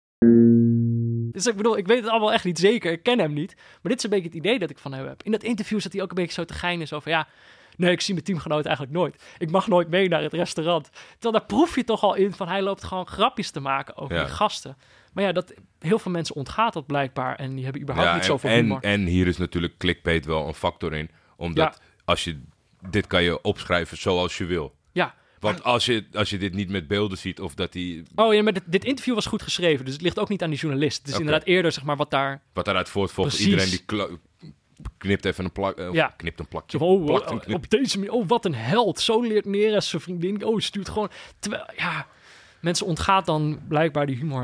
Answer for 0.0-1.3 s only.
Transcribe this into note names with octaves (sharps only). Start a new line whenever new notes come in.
A#2